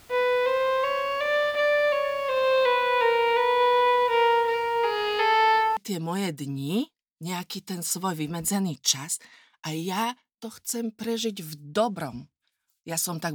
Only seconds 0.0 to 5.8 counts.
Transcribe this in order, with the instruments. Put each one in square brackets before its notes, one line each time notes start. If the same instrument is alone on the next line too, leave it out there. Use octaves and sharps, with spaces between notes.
[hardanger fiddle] B4
C5
C#5
D5
D5
C#5
C5
B4
A#4
B4
A#4
A#4
G#4
A4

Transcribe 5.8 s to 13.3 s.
tie moje dni, nejaký ten svoj vymedzený čas a ja to chcem prežiť v dobrom. Ja som tak